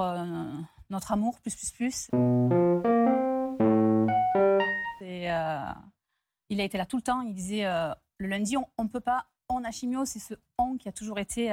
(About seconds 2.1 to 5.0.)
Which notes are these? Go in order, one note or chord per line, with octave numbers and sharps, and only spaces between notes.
B2
F3
A#3
C4
A2
F#5
G3
A#5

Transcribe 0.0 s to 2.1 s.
euh, notre amour plus, plus, plus.